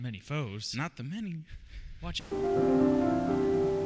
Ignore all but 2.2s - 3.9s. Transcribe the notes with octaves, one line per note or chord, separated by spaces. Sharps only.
G1 G4
F4
G2 E3 C4
C4
C2 D4
F4
C3 F3 E4
G1 G4
G2 E3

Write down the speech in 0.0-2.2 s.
many foes. Not the many. Watch